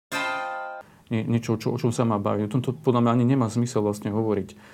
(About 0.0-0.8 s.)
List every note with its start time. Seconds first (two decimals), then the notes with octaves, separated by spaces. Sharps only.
0.12 F4 C5 D#5 G5 A5 B5